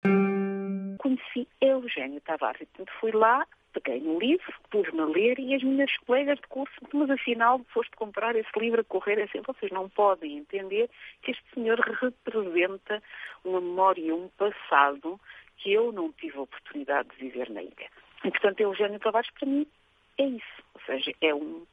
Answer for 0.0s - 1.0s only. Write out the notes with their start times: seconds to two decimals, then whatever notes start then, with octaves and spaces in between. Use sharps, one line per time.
0.05 G3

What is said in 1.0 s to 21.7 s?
conheci Eugênio Tavares. E, portanto, fui lá, peguei no livro, pus-me a ler e as minhas colegas de curso, mas afinal foste comprar esse livro a correr, assim, vocês não podem entender que este senhor representa uma memória, um passado que eu não tive a oportunidade de viver na ilha. E, portanto, Eugênio Tavares, para mim, é isso. Ou seja, é um